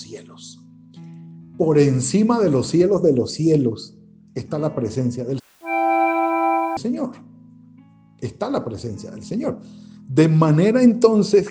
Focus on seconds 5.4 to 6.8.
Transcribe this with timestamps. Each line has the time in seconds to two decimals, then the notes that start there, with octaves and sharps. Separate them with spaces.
5.63 E4 G5
6.25 G5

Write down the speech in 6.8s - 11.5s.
Señor. Está la presencia del Señor. De manera entonces